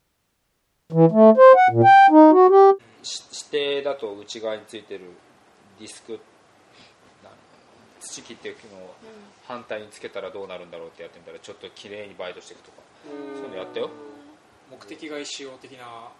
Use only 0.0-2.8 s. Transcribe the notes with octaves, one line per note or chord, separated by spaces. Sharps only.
E3
A3
C5
F#5
A#2
G5
D#4
F#4
G4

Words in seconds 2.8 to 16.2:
んし指定だと内側についてるディスク土切っていくのを反対につけたらどうなるんだろうってやってみたらちょっと綺麗にバイトしていくとかそういうのやったよ。目的外使用的な。